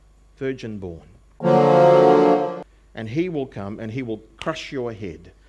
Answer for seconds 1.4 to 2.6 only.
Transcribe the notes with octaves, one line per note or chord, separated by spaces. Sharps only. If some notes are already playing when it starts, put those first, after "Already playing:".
D3 F3 F#3 A#3